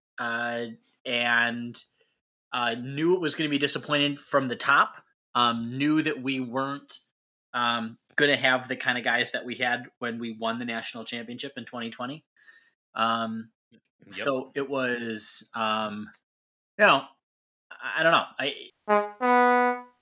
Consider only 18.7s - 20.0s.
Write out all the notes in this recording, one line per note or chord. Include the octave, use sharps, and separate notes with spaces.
G#3
B3